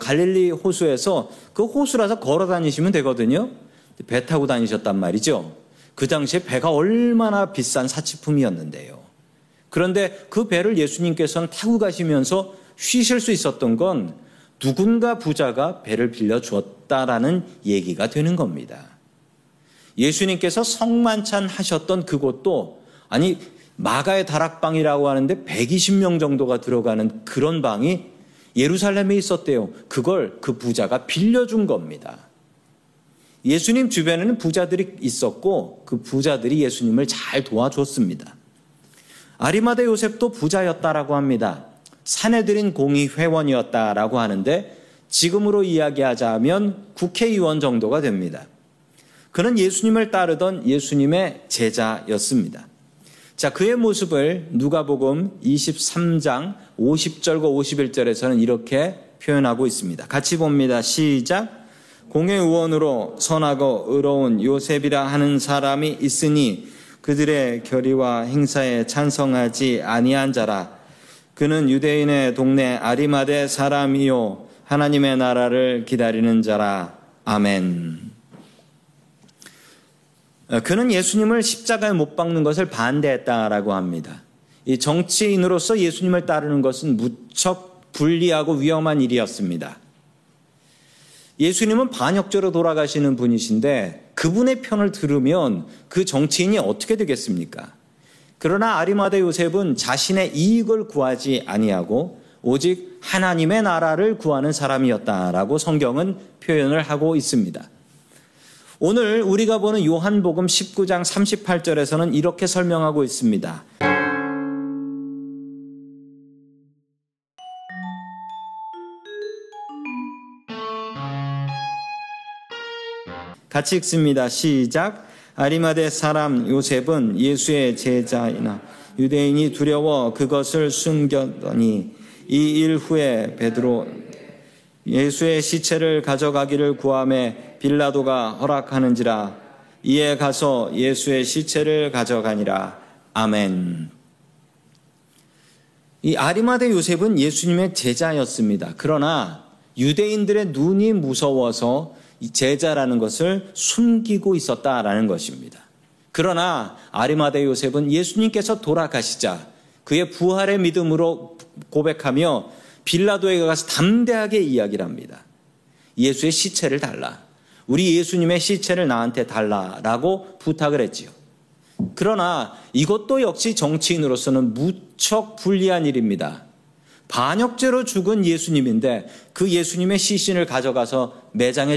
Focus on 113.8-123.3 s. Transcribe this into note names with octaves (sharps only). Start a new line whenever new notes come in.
D3 C#4 C5
F#5
F#3
A5
A5
F4
G#4
A4
G#5
D4
B3
A3
C#3
G#5
A#4
F2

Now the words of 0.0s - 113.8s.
갈릴리 호수에서 그 호수라서 걸어 다니시면 되거든요. 배 타고 다니셨단 말이죠. 그 당시에 배가 얼마나 비싼 사치품이었는데요. 그런데 그 배를 예수님께서는 타고 가시면서 쉬실 수 있었던 건 누군가 부자가 배를 빌려 주었다라는 얘기가 되는 겁니다. 예수님께서 성만찬 하셨던 그곳도 아니 마가의 다락방이라고 하는데 120명 정도가 들어가는 그런 방이 예루살렘에 있었대요. 그걸 그 부자가 빌려준 겁니다. 예수님 주변에는 부자들이 있었고 그 부자들이 예수님을 잘 도와줬습니다. 아리마대 요셉도 부자였다라고 합니다. 사내들인 공의 회원이었다라고 하는데 지금으로 이야기하자면 국회의원 정도가 됩니다. 그는 예수님을 따르던 예수님의 제자였습니다. 자, 그의 모습을 누가복음 23장 50절과 51절에서는 이렇게 표현하고 있습니다. 같이 봅니다. 시작. 공회의원으로 선하고 의로운 요셉이라 하는 사람이 있으니 그들의 결의와 행사에 찬성하지 아니한 자라. 그는 유대인의 동네 아리마대 사람이요 하나님의 나라를 기다리는 자라. 아멘. 그는 예수님을 십자가에 못 박는 것을 반대했다라고 합니다. 이 정치인으로서 예수님을 따르는 것은 무척 불리하고 위험한 일이었습니다. 예수님은 반역죄로 돌아가시는 분이신데 그분의 편을 들으면 그 정치인이 어떻게 되겠습니까? 그러나 아리마대 요셉은 자신의 이익을 구하지 아니하고 오직 하나님의 나라를 구하는 사람이었다라고 성경은 표현을 하고 있습니다. 오늘 우리가 보는 요한복음 19장 38절에서는 이렇게 설명하고 있습니다.